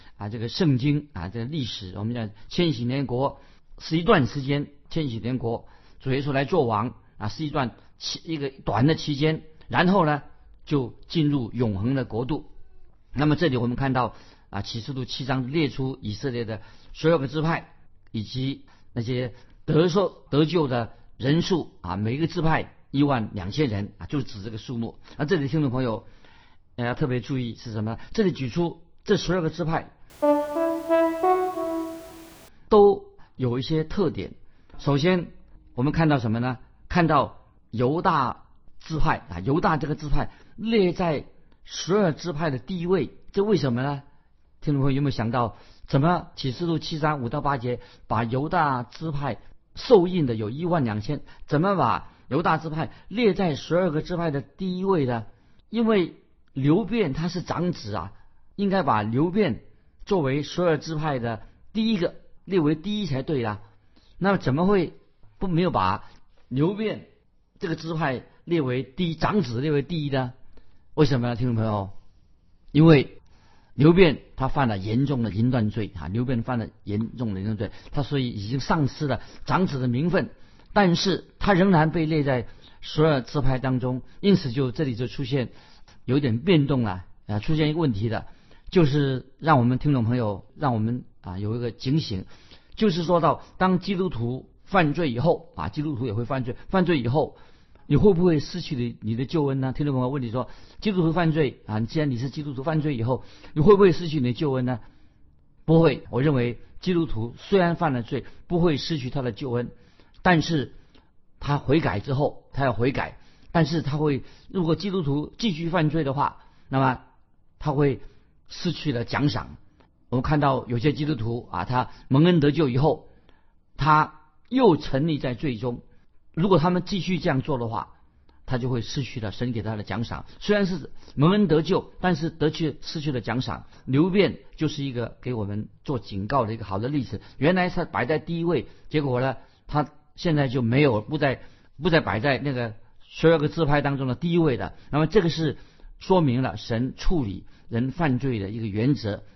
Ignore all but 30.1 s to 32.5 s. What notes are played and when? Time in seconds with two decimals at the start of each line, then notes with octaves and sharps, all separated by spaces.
30.22 D4
30.56 E4
30.90 E4
31.23 F#4
31.56 E4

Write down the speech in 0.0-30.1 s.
啊这个圣经啊这个历史，我们讲千禧年国是一段时间，千禧年国主耶稣来做王啊是一段期一个短的期间，然后呢就进入永恒的国度。那么这里我们看到啊启示录七章列出以色列的所有的支派以及那些。得受得救的人数啊，每一个支派一万两千人啊，就指这个数目。那这里听众朋友要特别注意是什么？这里举出这十二个支派